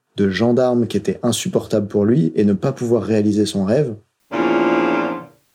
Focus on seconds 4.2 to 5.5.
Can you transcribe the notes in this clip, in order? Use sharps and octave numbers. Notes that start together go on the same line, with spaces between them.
E2 A#2 C#3 F3 D4